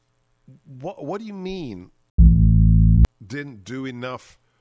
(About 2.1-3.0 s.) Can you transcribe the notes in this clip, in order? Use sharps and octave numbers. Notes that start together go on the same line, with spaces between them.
A1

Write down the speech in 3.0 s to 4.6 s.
didn't do enough